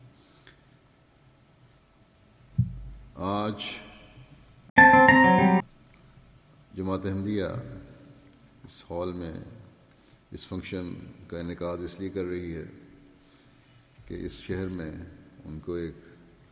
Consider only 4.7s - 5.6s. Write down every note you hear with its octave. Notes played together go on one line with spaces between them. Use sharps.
C4 A5
C4
C4 A#5
F#3
G3